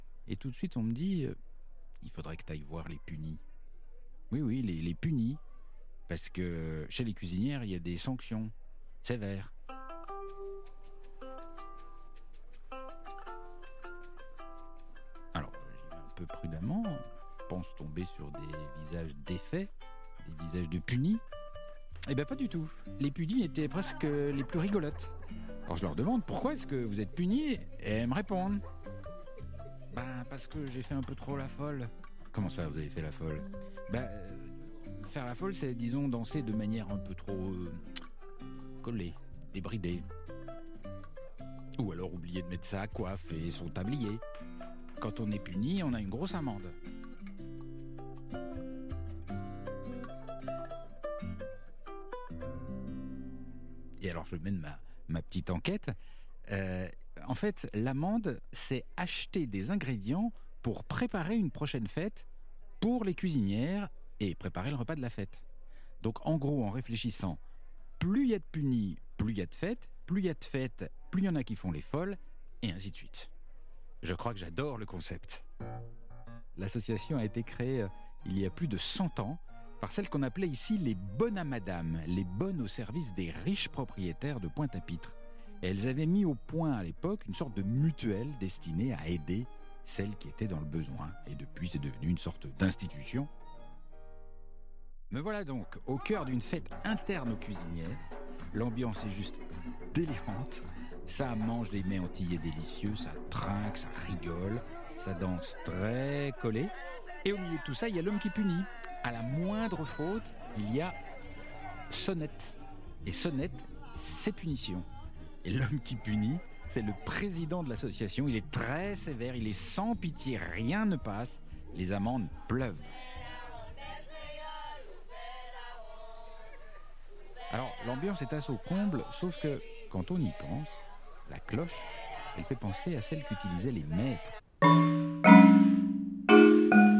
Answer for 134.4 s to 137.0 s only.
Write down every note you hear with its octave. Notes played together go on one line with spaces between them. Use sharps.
E3 D4
F#3 G#3 C#4 D4
A3 D#4 F4 G#4
G#3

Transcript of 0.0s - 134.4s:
Et tout de suite on me dit, euh, il faudrait que tu ailles voir les punis. Oui, oui, les, punis. Parce que chez les cuisinières, il y a des sanctions sévères. Alors, j'y un peu prudemment. pense tomber sur des visages défaits, des visages de punis. Eh bien pas du tout. Les punis étaient presque les plus rigolotes. Alors je leur demande pourquoi est-ce que vous êtes punis? Et elles me répondent. Ben parce que j'ai fait un peu trop la folle. Comment ça vous avez fait la folle? Ben euh, faire la folle c'est disons danser de manière un peu trop euh, collée, débridée. Ou alors oublier de mettre sa coiffe et son tablier. Quand on est puni, on a une grosse amende. Et alors je mène ma, ma petite enquête. Euh, en fait, l'amende, c'est acheter des ingrédients pour préparer une prochaine fête pour les cuisinières et préparer le repas de la fête. Donc en gros, en réfléchissant, plus il y a de punis, plus il y a de fêtes, plus il y a de fêtes, plus il y en a qui font les folles, et ainsi de suite. Je crois que j'adore le concept. L'association a été créée euh, il y a plus de 100 ans par celles qu'on appelait ici les bonnes à madame, les bonnes au service des riches propriétaires de Pointe-à-Pitre. Elles avaient mis au point à l'époque une sorte de mutuelle destinée à aider celles qui étaient dans le besoin. Et depuis, c'est devenu une sorte d'institution. Me voilà donc au cœur d'une fête interne aux cuisinières. L'ambiance est juste délirante. Ça mange des mets antillais délicieux, ça trinque, ça rigole, ça danse très collé. Et au milieu de tout ça, il y a l'homme qui punit. À la moindre faute, il y a sonnette. Et sonnette, c'est punition. Et l'homme qui punit, c'est le président de l'association. Il est très sévère, il est sans pitié, rien ne passe. Les amendes pleuvent. Alors, l'ambiance est assez au comble, sauf que quand on y pense, la cloche, elle fait penser à celle qu'utilisaient les maîtres